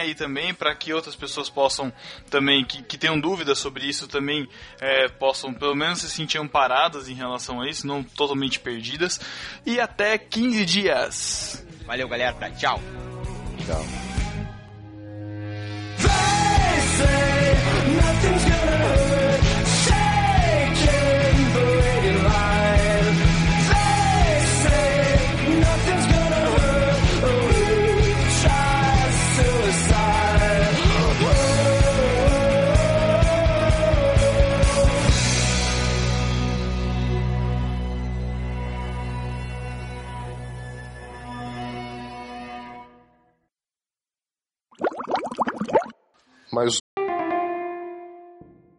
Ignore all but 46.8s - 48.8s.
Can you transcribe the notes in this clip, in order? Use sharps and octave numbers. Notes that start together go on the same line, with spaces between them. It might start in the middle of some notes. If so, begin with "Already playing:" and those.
G4
F4
E4
F4